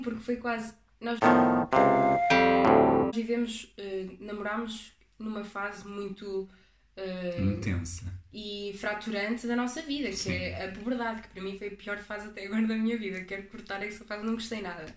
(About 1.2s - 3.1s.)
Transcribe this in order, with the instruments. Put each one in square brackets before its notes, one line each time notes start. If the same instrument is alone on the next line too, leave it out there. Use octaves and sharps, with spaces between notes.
[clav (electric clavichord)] A2 D#3 F3 [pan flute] B3
[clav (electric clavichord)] C#2 C3 [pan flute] F5
[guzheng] F2 G3 [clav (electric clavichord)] G5
[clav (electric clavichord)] D2 A2